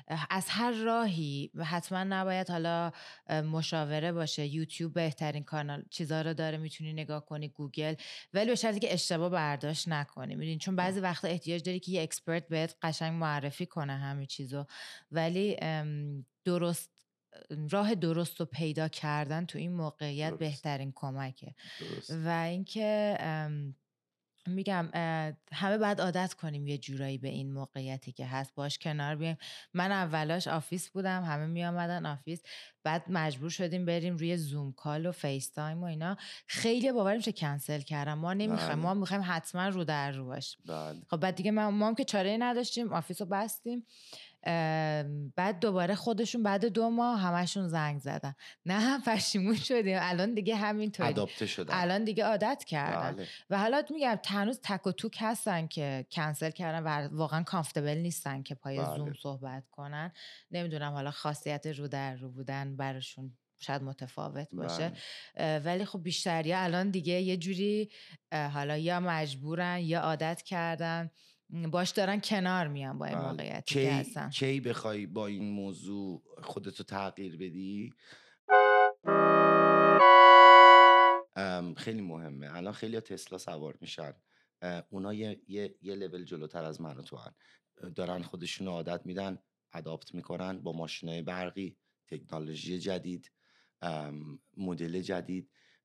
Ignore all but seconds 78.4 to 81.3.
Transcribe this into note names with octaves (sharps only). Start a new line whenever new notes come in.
G#4 C5 F#5
E3 G3 C#4 D#5
F4 C#5 F#5 B5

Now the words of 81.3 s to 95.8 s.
خیلی مهمه. الان خیلی تسلا سوار میشن. اونا یه, یه،, یه لول جلوتر از من و تو هن. دارن خودشون عادت میدن اداپت می‌کنن با ماشینای برقی تکنولوژی جدید مدل جدید.